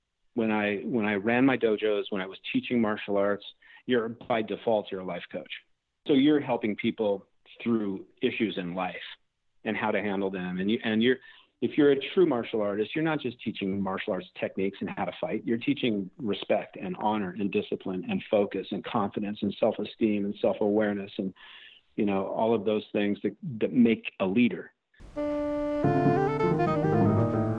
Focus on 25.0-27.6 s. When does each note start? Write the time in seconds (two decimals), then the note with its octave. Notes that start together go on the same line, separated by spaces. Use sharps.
25.17 D4
25.83 D3 F4
25.94 C3
26.05 D3
26.17 G4
26.28 A4
26.39 F3 A4
26.51 D#3
26.58 F4
26.66 D#3 D#4
26.75 D4
26.84 D#3 G4
26.92 A2 F4
27.01 G2
27.06 A2 D#4
27.16 A#2
27.33 A2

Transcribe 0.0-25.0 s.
When I when I ran my dojos, when I was teaching martial arts, you're by default you're a life coach. So you're helping people through issues in life and how to handle them. And you and you're if you're a true martial artist, you're not just teaching martial arts techniques and how to fight. You're teaching respect and honor and discipline and focus and confidence and self-esteem and self-awareness and you know all of those things that that make a leader